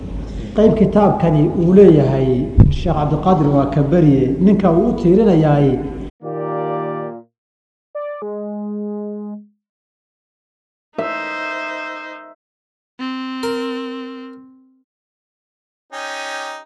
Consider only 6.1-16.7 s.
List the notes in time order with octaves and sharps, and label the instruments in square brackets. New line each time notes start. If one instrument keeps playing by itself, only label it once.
[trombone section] A#2 A#3 [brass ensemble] D#3 G4 D5
[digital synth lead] D5
G#3
[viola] D#4 C5 [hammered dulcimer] E5
[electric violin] C4
[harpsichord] A#4
[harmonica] C#4 D#4 G4